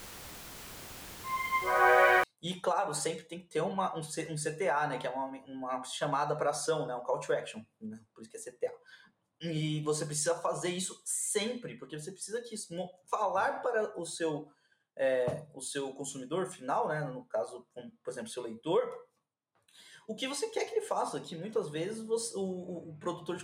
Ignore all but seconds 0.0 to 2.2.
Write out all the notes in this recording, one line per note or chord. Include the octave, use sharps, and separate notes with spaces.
C6
F#4 B4 C#5 D#5 F#5 G5